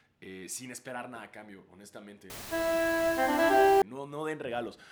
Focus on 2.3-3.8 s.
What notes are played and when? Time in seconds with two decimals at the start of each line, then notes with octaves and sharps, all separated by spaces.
2.52 E4
3.17 C4
3.28 D4
3.38 E4
3.50 G4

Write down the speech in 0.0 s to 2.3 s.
Eh, sin esperar nada a cambio, honestamente.